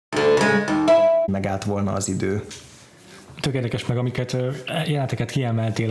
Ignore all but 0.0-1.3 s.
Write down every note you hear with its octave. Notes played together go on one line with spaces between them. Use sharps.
D2 D3
C#3 G#3
D#2
E4